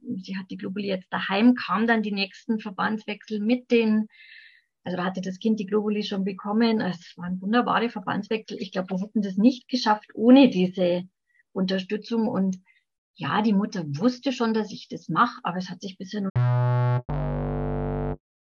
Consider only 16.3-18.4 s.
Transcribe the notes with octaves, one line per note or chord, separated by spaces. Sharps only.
B2
G1